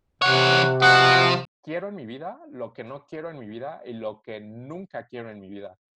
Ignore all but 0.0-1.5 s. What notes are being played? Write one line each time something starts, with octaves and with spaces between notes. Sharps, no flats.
C3 E3 C#5 F#5
B2 F3 F#4 F#5